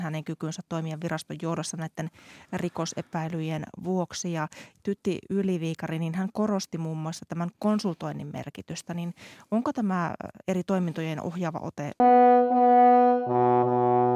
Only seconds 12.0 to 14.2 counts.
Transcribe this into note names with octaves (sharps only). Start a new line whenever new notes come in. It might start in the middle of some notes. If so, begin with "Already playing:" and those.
Already playing: B3
B3
B2
B2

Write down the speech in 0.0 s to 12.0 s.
hänen kykynsä toimia viraston johdossa näiden rikosepäilyjen vuoksi. Ja Tytti Yliviikari, niin hän korosti muun muassa tämän konsultoinnin merkitystä. Niin onko tämä eri toimintojen ohjaava ote